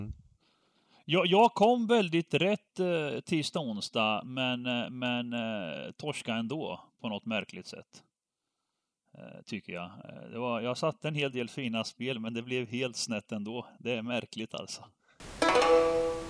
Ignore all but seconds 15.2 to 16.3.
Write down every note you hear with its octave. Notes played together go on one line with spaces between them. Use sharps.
E4
F#3
B3
E3